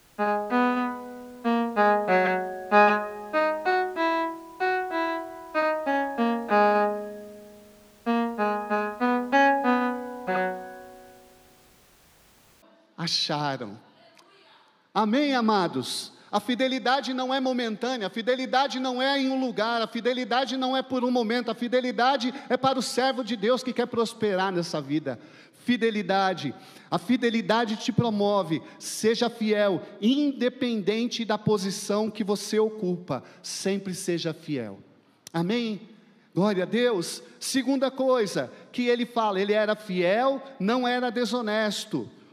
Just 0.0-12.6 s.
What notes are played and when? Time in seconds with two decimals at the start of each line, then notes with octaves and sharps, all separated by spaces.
0.19 G#3
0.51 B3
1.45 A#3
1.77 G#3
2.09 F#3
2.72 G#3
3.34 D#4
3.66 F#4
3.97 E4
4.60 F#4
4.91 E4
5.55 D#4
5.86 C#4
6.18 A#3
6.49 G#3
8.07 A#3
8.39 G#3
8.70 G#3
9.01 B3
9.32 C#4
9.64 B3
10.27 F#3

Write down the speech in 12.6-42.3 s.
acharam. Amém, amados? A fidelidade não é momentânea, a fidelidade não é em um lugar, a fidelidade não é por um momento, a fidelidade é para o servo de Deus que quer prosperar nessa vida. Fidelidade. A fidelidade te promove, seja fiel, independente da posição que você ocupa, sempre seja fiel. Amém? Glória a Deus. Segunda coisa que ele fala, ele era fiel, não era desonesto.